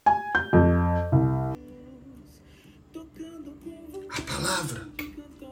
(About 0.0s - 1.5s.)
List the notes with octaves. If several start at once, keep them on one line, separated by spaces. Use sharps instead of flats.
G#5
G6
F2
C2